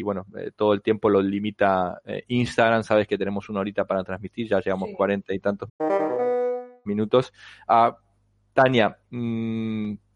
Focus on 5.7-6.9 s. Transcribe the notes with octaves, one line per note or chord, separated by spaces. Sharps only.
D#3
G3
D#3
B2
B3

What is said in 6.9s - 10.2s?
minutos. Ah, Tania, mm,